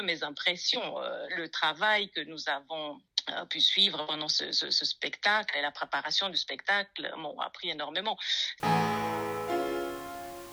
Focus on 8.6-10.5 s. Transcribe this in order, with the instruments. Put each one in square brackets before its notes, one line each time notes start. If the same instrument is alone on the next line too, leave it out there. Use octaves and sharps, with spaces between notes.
[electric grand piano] A1 A3 A#5 [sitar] E3 B3 [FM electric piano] G#4
[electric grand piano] C#4 F4 F5